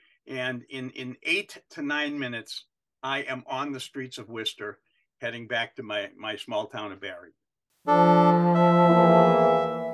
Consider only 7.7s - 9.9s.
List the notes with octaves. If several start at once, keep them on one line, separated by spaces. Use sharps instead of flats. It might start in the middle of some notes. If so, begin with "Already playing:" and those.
F3 D4 A4
E5
E2 E3 A#3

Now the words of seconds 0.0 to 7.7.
and in in eight to nine minutes, I am on the streets of Worcester, heading back to my my small town of Barre.